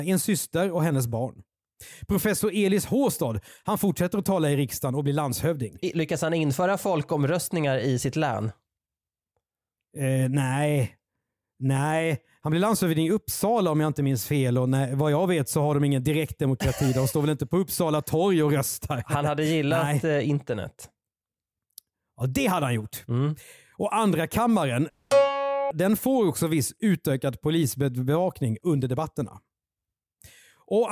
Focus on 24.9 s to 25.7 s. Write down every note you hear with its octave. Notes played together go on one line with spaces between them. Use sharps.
C#4